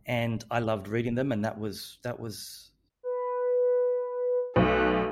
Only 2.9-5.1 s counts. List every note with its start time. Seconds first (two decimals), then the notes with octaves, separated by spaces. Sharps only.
3.03 B4
4.56 B1 A3 F#6